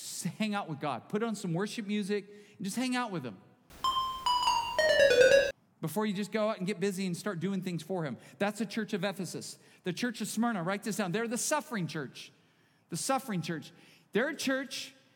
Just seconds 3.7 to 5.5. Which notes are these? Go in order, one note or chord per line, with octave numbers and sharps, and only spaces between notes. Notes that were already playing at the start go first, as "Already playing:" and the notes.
C6
B5
B5
A#5
D#5
D5
C#5
B4
C5
C#5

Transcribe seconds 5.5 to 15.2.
before you just go out and get busy and start doing things for Him. That's the church of Ephesus. The church of Smyrna, write this down. They're the suffering church. The suffering church. They're a church,